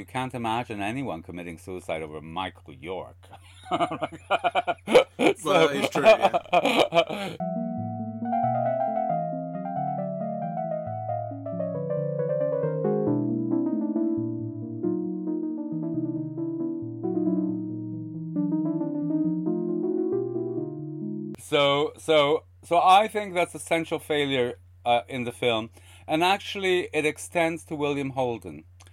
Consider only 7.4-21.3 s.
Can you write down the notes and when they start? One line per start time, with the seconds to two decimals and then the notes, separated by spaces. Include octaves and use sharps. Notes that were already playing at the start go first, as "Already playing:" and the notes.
Already playing: F3 G3 E5 F#5
7.56 A#3
7.77 A2
7.99 A3
8.22 A#3 F#5
8.32 F5 G5
8.43 B2 E5 F#5
8.55 D#5 F5
8.65 C4 E5 F#5
8.80 F5 G5
8.87 A3
8.96 E5 F#5
9.09 E3 D#5 F5
9.33 C4
9.54 F#3 D#5 F5
9.65 F5 G5
9.76 D3 E5 F#5
9.87 E5 F#5
9.98 F#3 D5 E5
10.20 A3 D#5 F5
10.42 E3 F5 G5
10.52 F5
10.57 E5 F#5
10.64 E3
10.71 D#5 F5
10.86 A2 E5 F#5
11.09 A2 D#5 F5
11.31 C#4
11.45 D5 E5
11.52 F3
11.59 C#5 D#5
11.74 D3 B4 C#5
11.90 C5 D5
11.97 D3
12.19 E3 B4 C#5
12.29 C5 D5
12.40 C#4 C5 D5
12.52 B4 C#5
12.63 D#3 A#4 C5
12.84 G#3 F#4 G#4
13.06 B2 D4 E4
13.29 A#3
13.51 C4 D4 E4
13.66 D#4
13.73 A3
13.81 D4
13.95 A#3 D4 E4
14.17 A#2
14.39 A2
14.62 A#3
14.83 F#3 D#4 F4
15.06 F#3
15.27 A#3 D#4 F4
15.43 D#4
15.50 A#3
15.58 D4
15.72 E3 D#4
15.82 D4 E4
15.94 C3 D#4
16.05 D4
16.16 D#3 D#4
16.38 D#3 D4 E4
16.60 B3 D4 E4
16.82 A#2
17.03 F#3 E4 F#4
17.14 D#4 F4
17.26 F#3 D4 E4
17.37 D#4
17.49 A#2
17.70 A#2
17.92 E3
18.14 E3
18.36 F#3 D4
18.52 D#4
18.59 D#3
18.65 D4 E4
18.80 C4 D4
18.95 D4
19.02 E3
19.10 D#4
19.24 F3 D#4
19.46 A3 D#4 F4
19.68 C#4 D#4 F4
19.83 E4 F#4
19.91 C#4
19.97 E4 F#4
20.12 B2 F4 G4
20.35 A#3 E4 F#4
20.47 F#4
20.57 D3 D#4 F4
20.79 D3
21.01 G#3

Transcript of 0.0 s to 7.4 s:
You can't imagine anyone committing suicide over Michael York. so, well, true. Yeah.